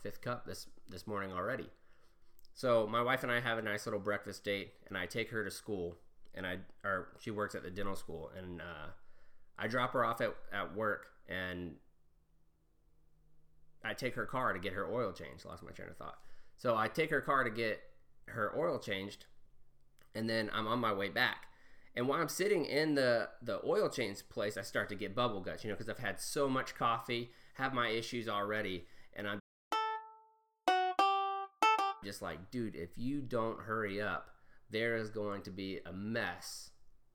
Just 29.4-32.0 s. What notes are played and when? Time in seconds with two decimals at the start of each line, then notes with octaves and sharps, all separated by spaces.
29.72 A4
30.68 F#4
30.99 G4
31.62 A4
31.78 G4